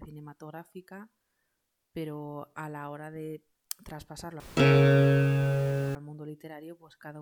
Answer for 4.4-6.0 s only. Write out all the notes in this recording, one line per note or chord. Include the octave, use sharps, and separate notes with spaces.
C#3 A#4 E5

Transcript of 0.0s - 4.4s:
cinematográfica, pero a la hora de traspasarlo